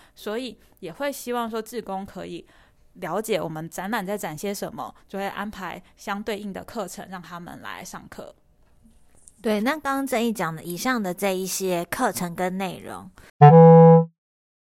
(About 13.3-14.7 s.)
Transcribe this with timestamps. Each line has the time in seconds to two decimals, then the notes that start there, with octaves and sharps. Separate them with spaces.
13.41 D3
13.51 E3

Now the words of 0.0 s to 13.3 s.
所以也会希望说志工可以了解我们展览在展些什么，就会安排相对应的课程让他们来上课。对，那刚刚曾毅讲的以上的这一些课程跟内容，